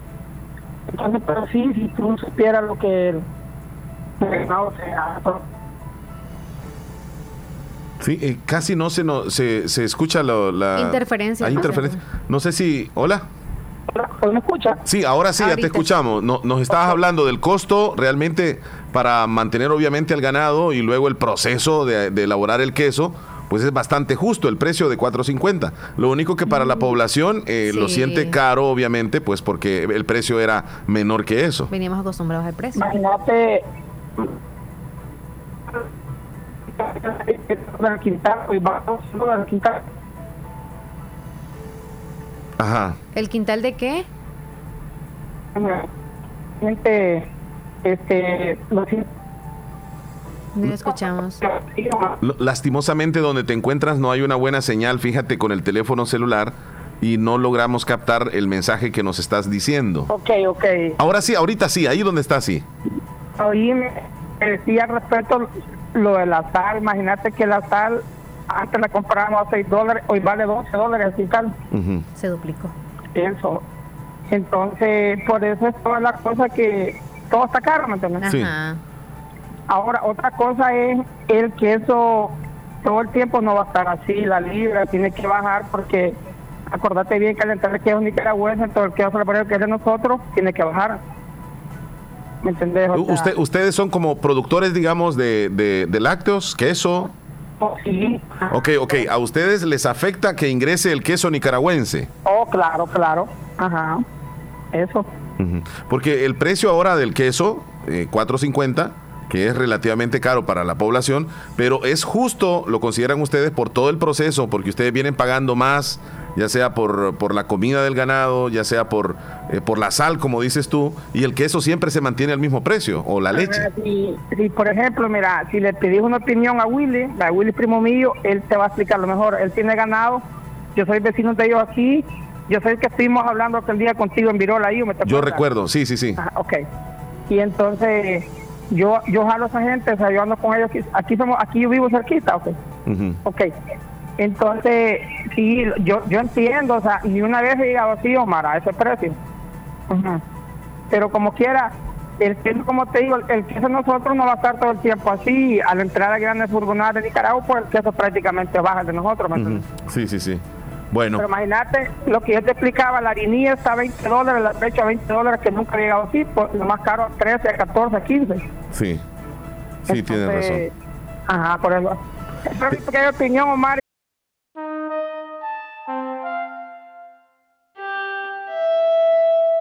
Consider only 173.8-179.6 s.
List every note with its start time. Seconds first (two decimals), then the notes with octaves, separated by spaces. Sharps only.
174.57 D#4
174.90 D#5
175.43 A5
175.88 C4
176.24 F5
177.78 G4
178.50 E5